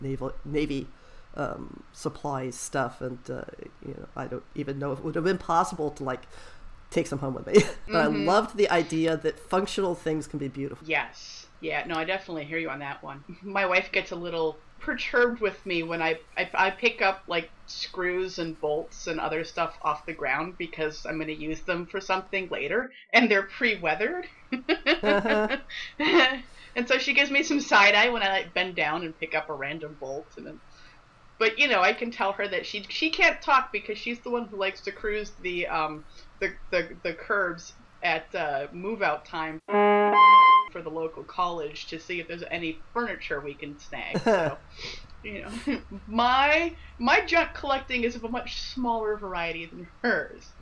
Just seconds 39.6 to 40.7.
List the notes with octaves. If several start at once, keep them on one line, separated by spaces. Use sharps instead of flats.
G#3
C6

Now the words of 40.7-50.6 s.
for the local college to see if there's any furniture we can snag. So, you know, my my junk collecting is of a much smaller variety than hers.